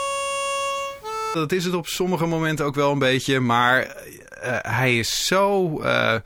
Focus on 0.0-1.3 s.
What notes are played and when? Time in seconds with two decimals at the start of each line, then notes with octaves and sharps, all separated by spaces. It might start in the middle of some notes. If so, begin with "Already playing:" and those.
Already playing: C#5
1.04 A4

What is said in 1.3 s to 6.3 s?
Dat is het op sommige momenten ook wel een beetje. Maar hij is zo...